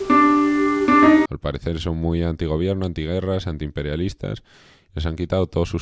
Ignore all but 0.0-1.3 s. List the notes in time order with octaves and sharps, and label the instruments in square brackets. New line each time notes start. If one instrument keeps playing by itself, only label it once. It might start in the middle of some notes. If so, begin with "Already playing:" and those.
Already playing: [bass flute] G4
[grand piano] D4
D4
D#4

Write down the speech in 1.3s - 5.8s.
al parecer son muy antigobierno, antiguerras, antiimperialistas. Les han quitado todos sus